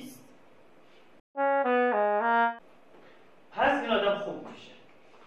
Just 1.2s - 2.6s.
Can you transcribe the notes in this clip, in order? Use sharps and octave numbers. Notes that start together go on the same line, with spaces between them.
C#4
B3
G#3
A#3